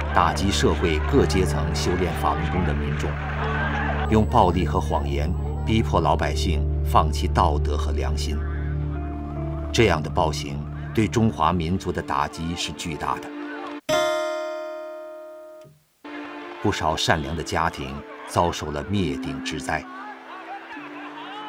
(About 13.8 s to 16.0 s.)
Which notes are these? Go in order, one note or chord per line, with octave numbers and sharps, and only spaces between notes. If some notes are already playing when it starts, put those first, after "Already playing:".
D#4 F4